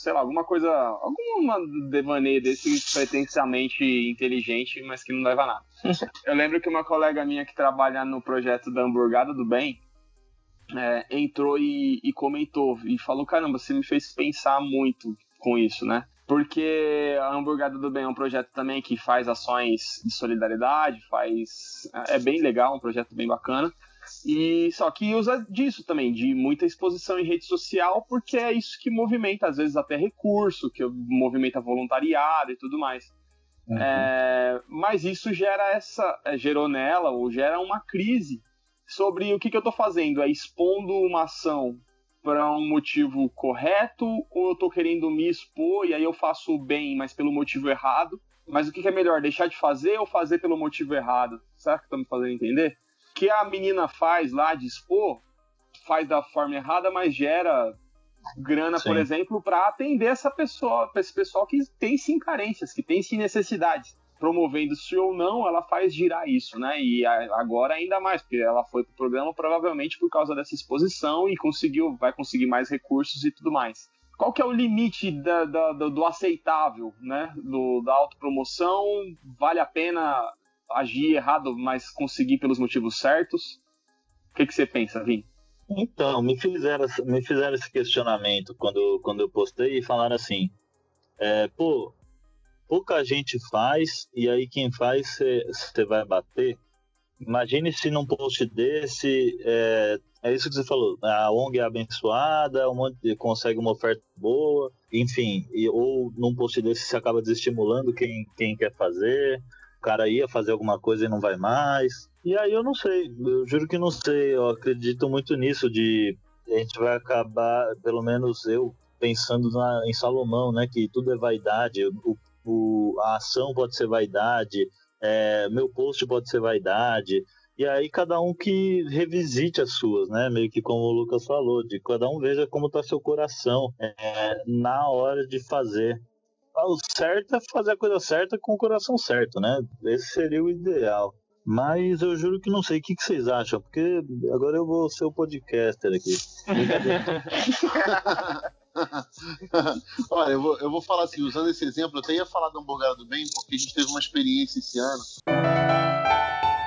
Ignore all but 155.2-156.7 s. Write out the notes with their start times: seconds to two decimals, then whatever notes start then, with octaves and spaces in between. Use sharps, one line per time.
155.27 C#3 E3 D5 F#5
155.44 E5
155.56 F#5
155.69 E5 G5
156.05 G5
156.10 F#5 A5
156.43 A5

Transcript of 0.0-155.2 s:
Sei lá, alguma coisa, alguma devaneio desse pretensamente inteligente, mas que não leva a nada. eu lembro que uma colega minha que trabalha no projeto da Hamburgada do Bem, é, entrou e, e, comentou e falou: caramba, você me fez pensar muito com isso, né? porque a Hamburgada do Bem é um projeto também que faz ações de solidariedade, faz é bem legal, um projeto bem bacana. E só que usa disso também, de muita exposição em rede social, porque é isso que movimenta, às vezes até recurso, que movimenta voluntariado e tudo mais. Uhum. É, mas isso gera essa, é, gerou nela, ou gera uma crise sobre o que, que eu estou fazendo. É expondo uma ação para um motivo correto, ou eu estou querendo me expor e aí eu faço o bem, mas pelo motivo errado. Mas o que, que é melhor, deixar de fazer ou fazer pelo motivo errado? Será que estão me fazendo entender? O que a menina faz lá de expor, faz da forma errada, mas gera grana, sim. por exemplo, para atender essa pessoa, esse pessoal que tem sim carências, que tem sim necessidades. Promovendo-se ou não, ela faz girar isso, né? E agora ainda mais, porque ela foi pro programa provavelmente por causa dessa exposição e conseguiu, vai conseguir mais recursos e tudo mais. Qual que é o limite da, da, do, do, aceitável, né? Do, da autopromoção? Vale a pena agir errado, mas conseguir pelos motivos certos? O que, que você pensa, Vim? Então, me fizeram, me fizeram esse questionamento quando, quando eu postei e falaram assim: é, pô, pouca gente faz, e aí quem faz você vai bater. Imagine se num post desse, é, é, isso que você falou, a ONG é abençoada, um monte, consegue uma oferta boa, enfim, e, ou num post desse você acaba desestimulando quem, quem quer fazer, o cara ia fazer alguma coisa e não vai mais. E aí eu não sei, eu juro que não sei, eu acredito muito nisso de a gente vai acabar, pelo menos eu, pensando na, em Salomão, né, que tudo é vaidade, o, o, a ação pode ser vaidade, é, meu post pode ser vaidade, e aí cada um que revisite as suas, né, meio que como o Lucas falou, de cada um veja como está seu coração é, na hora de fazer. O certo é fazer a coisa certa com o coração certo, né? Esse seria o ideal. Mas eu juro que não sei. O que, que vocês acham? Porque agora eu vou ser o podcaster aqui. Olha, eu vou, eu vou falar assim, usando esse exemplo, eu até ia falar do Hambúrguer do Bem, porque a gente teve uma experiência esse ano.